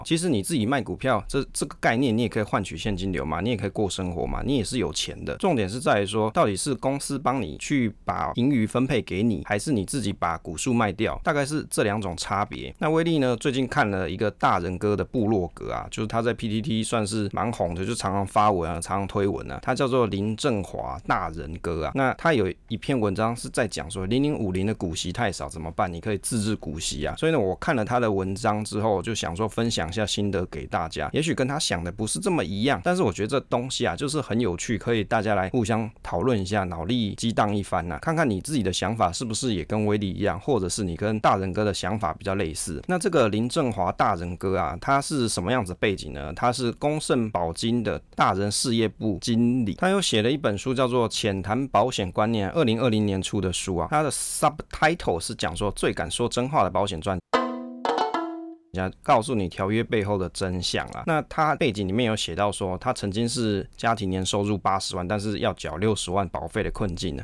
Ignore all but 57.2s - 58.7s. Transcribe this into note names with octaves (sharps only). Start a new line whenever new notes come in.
B3 E4 C5
D#3 F#3
F#4 A4
E4 F4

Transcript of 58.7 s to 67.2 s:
家告诉你条约背后的真相啊。那他背景里面有写到说，他曾经是家庭年收入八十万，但是要缴六十万保费的困境呢。